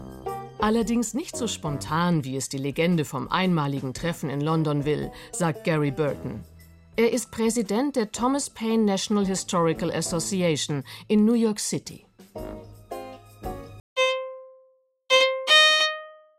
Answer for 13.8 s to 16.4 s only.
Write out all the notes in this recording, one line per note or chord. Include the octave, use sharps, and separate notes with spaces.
C5
C5
D#5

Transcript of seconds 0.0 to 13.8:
Allerdings nicht so spontan, wie es die Legende vom einmaligen Treffen in London will, sagt Gary Burton. Er ist Präsident der Thomas Paine National Historical Association in New York City.